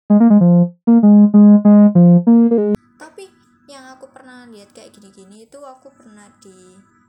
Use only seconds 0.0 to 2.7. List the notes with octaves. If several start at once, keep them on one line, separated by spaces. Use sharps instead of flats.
G#3
A#3
G#3
F3
A#3
G#3
G#3
G#3
F3
A#3
A#3
G#3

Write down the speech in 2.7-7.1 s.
Tapi yang aku pernah lihat kayak gini-gini itu aku pernah di